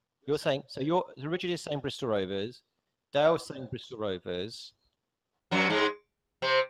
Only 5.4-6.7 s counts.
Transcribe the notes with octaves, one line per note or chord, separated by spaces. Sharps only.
F#2 F#3
G#2 G#3
C3 C4